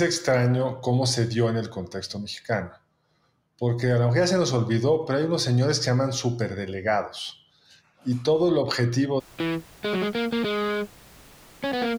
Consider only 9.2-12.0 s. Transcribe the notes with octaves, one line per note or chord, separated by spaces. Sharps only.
E3
G#3
F#3
G#3
A#3
A#3
G#3
C#4
B3
A#3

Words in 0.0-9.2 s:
extraño cómo se dio en el contexto mexicano porque a lo mejor ya se nos olvidó, pero hay unos señores que llaman superdelegados. Y todo el objetivo